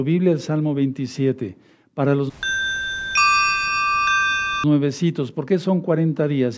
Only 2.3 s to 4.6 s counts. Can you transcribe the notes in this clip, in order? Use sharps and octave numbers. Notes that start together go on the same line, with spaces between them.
G6
D6 D#7
G6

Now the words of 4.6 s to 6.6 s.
nuevecitos. ¿Por qué son 40 días?